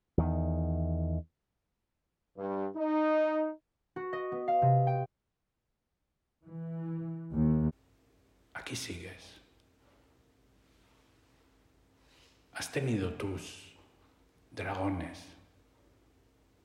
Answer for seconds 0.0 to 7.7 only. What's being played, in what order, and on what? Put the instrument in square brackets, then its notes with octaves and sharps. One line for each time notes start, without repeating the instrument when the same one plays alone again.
[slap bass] E2 D#3
[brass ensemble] G2
D#4
[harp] F#4
D#5
B3
F5
C3
G5
[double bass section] E3
D#2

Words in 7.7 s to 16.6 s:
Aquí sigues. Has tenido tus dragones